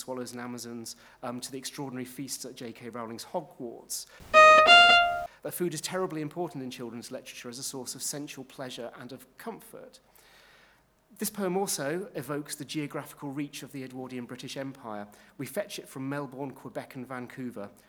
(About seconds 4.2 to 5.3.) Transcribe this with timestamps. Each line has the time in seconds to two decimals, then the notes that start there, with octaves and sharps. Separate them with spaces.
4.34 D#5
4.67 F5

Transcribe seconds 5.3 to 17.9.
that food is terribly important in children's literature as a source of sensual pleasure and of comfort. This poem also evokes the geographical reach of the Edwardian British Empire. We fetch it from Melbourne, Quebec and Vancouver,